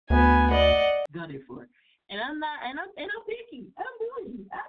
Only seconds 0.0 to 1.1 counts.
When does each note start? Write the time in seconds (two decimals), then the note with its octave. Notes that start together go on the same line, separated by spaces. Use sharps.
0.10 D2 B3 G#5
0.51 D5 D#5 F#5